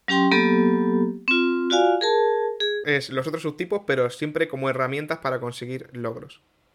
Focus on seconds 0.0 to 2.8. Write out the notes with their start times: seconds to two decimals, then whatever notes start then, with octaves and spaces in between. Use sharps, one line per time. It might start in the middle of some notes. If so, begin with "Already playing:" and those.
0.08 F#3 C#4 G4 G5 C6
0.31 F#3 A#3 B3 G4 A4
1.28 C4 F4
1.70 F4 F#4 D5 F5 G#5
2.01 G#4 A#4 A5
2.60 G#4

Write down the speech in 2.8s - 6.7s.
Es los otros subtipos, pero siempre como herramientas para conseguir logros.